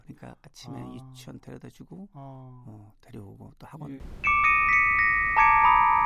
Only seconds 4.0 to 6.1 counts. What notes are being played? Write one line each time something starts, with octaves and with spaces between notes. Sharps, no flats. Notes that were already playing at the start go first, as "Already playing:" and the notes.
D6 C#7 D7 E7
D#6 A#6 C#7 D#7
B6 C#7
A#6
A5 A#5 D6 G#6 C#7 D7
A#5 B5 D#6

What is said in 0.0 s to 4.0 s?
그러니까 아침에 아. 유치원 데려다주고 어. 어, 데려오고 또 학원 예.